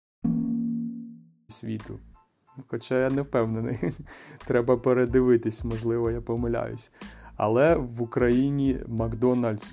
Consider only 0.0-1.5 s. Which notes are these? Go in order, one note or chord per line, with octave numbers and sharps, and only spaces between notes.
E3 A#3 C#4